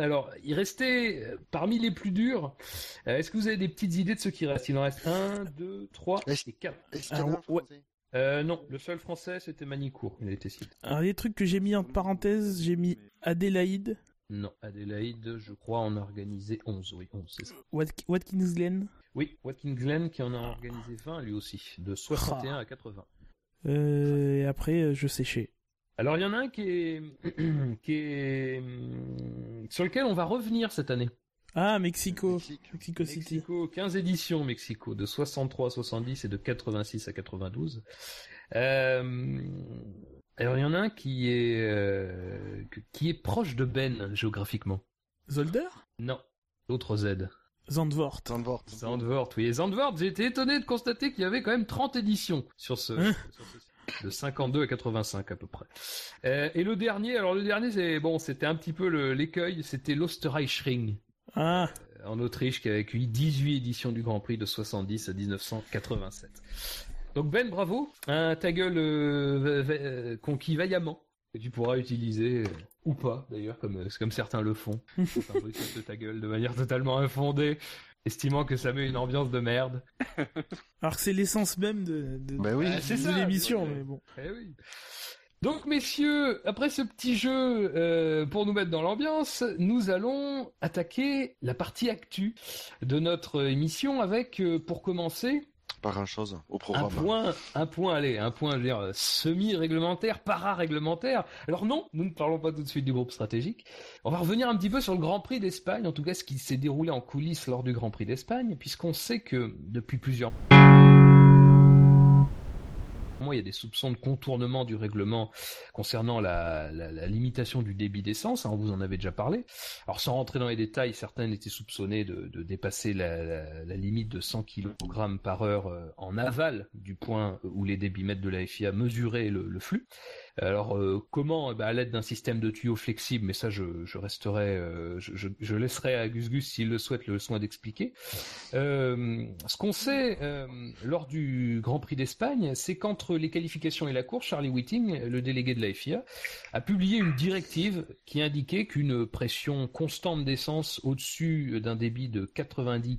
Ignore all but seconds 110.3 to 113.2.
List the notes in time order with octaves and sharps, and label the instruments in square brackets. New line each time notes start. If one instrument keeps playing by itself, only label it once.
[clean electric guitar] C#3 F#3 G#4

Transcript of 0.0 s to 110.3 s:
Alors, il restait euh, parmi les plus durs. euh, est-ce que vous avez des petites idées de ce qui reste? Il en reste 1, 2, 3 Est-ce- et 4. Est-ce qu'il y en a un Alors, ouais. français? Euh, non, le seul français, c'était Manicourt. Il a été cité. Alors les trucs que j'ai mis en parenthèse, j'ai mis Adélaïde, Non, Adélaïde, je crois, en a organisé 11. Oui, 11, c'est ça. Wat- Watkins Glen, Oui, Watkins Glen qui en a organisé 20 lui aussi, de 61 à 80. euh, et après euh, je séchais. Alors il y en a un qui est, qui est hum, sur lequel on va revenir cette année. Ah Mexico, Mexique. Mexico City. Mexico, 15 éditions Mexico, de 63 à 70 et de 86 à 92. Euh, Alors il y en a un qui est euh, qui est proche de Ben géographiquement. Zolder? Non, l'autre Z. Zandvoort. Zandvoort. Zandvoort, oui. Et Zandvoort, j'ai été étonné de constater qu'il y avait quand même 30 éditions sur ce, Hein sur ce- de 52 à 85 à peu près. Euh, et le dernier, alors le dernier, c'est bon, c'était un petit peu le- l'écueil, c'était l'Osterreichring Ah, euh, en Autriche qui a accueilli 18 éditions du Grand Prix de 70 à 1987. Donc Ben, bravo, un ta gueule euh, euh, conquis vaillamment que tu pourras utiliser euh, ou pas d'ailleurs comme euh, comme certains le font de ta gueule de manière totalement infondée, estimant que ça met une ambiance de merde. alors que c'est l'essence même de, de, Bah oui. C'est de ça, l'émission, mais bon. Eh oui. Donc messieurs, après ce petit jeu euh, pour nous mettre dans l'ambiance, nous allons attaquer la partie actu de notre émission avec, euh, pour commencer, Pas grand chose au un programme. point, un point, allez, un point, je veux dire, semi-réglementaire, para-réglementaire. Alors non, nous ne parlons pas tout de suite du groupe stratégique. On va revenir un petit peu sur le Grand Prix d'Espagne, en tout cas ce qui s'est déroulé en coulisses lors du Grand Prix d'Espagne, puisqu'on sait que depuis plusieurs